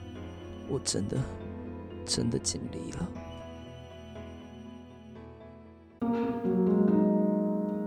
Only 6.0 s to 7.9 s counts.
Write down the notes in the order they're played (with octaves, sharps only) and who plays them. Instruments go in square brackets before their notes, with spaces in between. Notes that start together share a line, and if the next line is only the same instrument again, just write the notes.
[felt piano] A#3
A#3
F#3
G#3
D#4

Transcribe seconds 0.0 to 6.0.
我真的，真的尽力了。